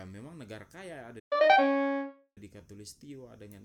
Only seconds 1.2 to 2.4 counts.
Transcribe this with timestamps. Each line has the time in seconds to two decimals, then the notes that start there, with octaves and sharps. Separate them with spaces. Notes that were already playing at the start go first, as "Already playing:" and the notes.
1.32 D5
1.41 D#5
1.49 G5
1.58 C#4